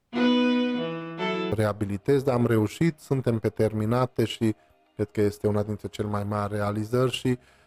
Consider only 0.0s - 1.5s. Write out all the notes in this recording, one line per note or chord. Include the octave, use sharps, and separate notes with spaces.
B3 D#4 B4
E3
F#3 E4 A4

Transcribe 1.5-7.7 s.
reabilitez, dar am reușit, suntem pe terminate și cred că este una dintre cele mai mari realizări și uh,